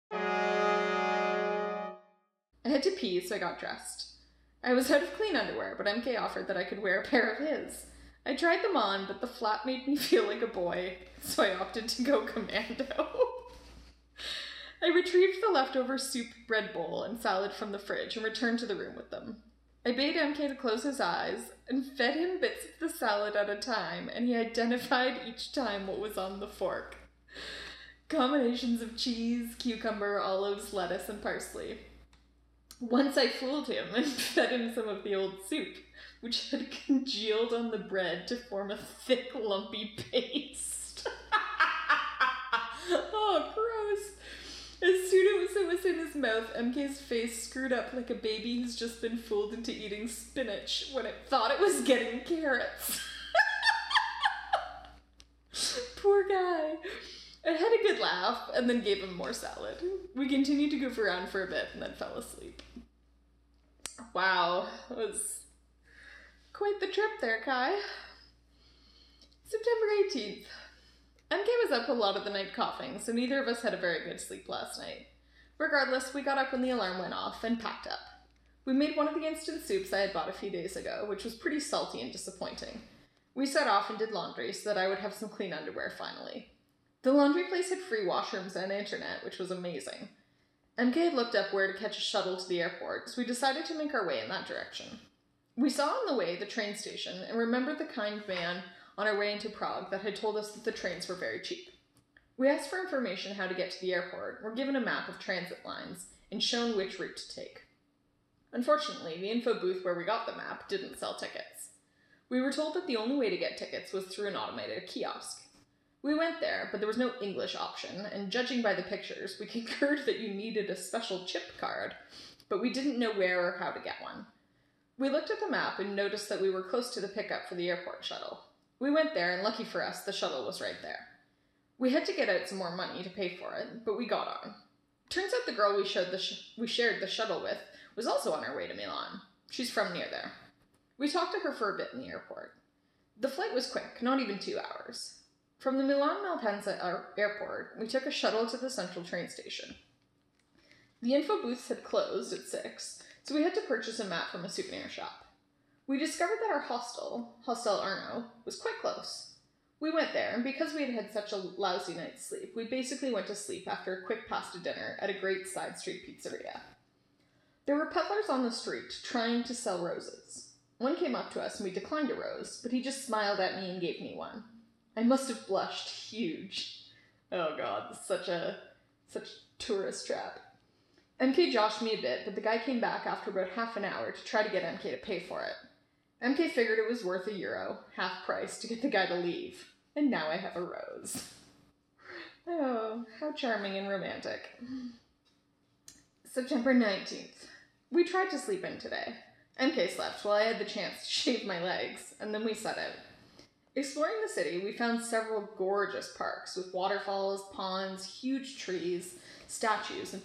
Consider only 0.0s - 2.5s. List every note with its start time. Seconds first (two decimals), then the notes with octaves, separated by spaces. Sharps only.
0.13 F#3 G#3 F#4 G#4 D5 D#5